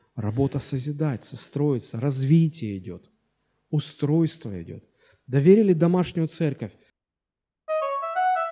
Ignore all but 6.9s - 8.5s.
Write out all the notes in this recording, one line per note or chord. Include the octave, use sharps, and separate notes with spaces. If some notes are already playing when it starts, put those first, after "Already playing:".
D#5
C#5
E5
F#5
E5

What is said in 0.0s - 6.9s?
Работа созидается, строится, развитие идет, устройство идет. Доверили домашнюю церковь.